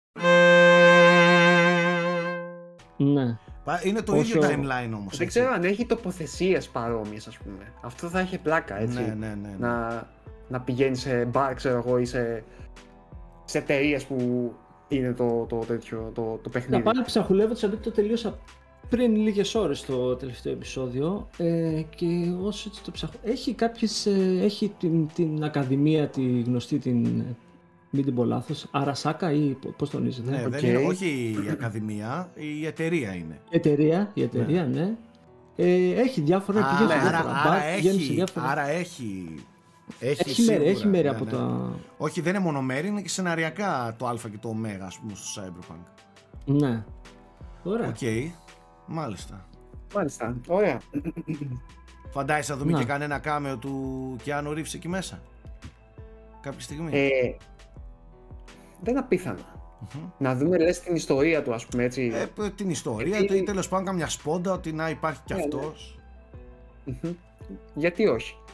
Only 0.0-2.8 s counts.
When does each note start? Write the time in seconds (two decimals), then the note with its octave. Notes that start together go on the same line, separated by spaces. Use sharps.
0.20 F3 C5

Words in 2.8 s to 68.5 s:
Ναι. Πα- Είναι το Όσο- ίδιο timeline όμως. δεν έτσι. ξέρω αν έχει τοποθεσίες παρόμοιες, ας πούμε. Αυτό θα έχει πλάκα, έτσι. Ναι, ναι, ναι. ναι. Να, να πηγαίνει σε μπαρ, ξέρω εγώ, ή σε, σε εταιρείες που είναι το, το, τέτοιο, το, το Να παιχνίδι. πάλι ψαχουλεύω γιατί το τελείωσα πριν λίγες ώρες το τελευταίο επεισόδιο ε, και όσο έτσι το ψαχω... Έχει κάποιες, ε, έχει την, την Ακαδημία, τη γνωστή την μην την πω λάθος, Arasaka ή πο- πώς τονίζετε. Ναι, δεν οκ. είναι, όχι η Ακαδημία, η εταιρεία είναι. Η εταιρεία, η εταιρεία, ναι. Ε, έχει διάφορα, Α, πηγαίνει σε άρα, διάφορα άρα, μπαρ, πηγαίνει σε έχει, διάφορα... άρα έχει. Έχει, έχει μέρη, σίγουρα, έχει μέρη ναι, από ναι. τα... Όχι, δεν είναι μόνο μέρη, είναι και σεναριακά το Α και το Ω, ας πούμε, στο Cyberpunk. Ναι. Ωραία. Οκ, μάλιστα. Μάλιστα. Ωραία. Φαντάζεσαι να δούμε Να. και κανένα κάμεο του Κιάνου Ριβς εκεί μέσα; Κάποια στιγμή. Ε, δεν είναι απίθανο. Μμμ. Να δούμε λες την ιστορία του, ας πούμε έτσι. Ε, π- την ιστορία, Γιατί- ή τέλος πάντων καμιά σπόντα ότι να υπάρχει κι Ναι, ναι. αυτός. Μμμ. Γιατί όχι.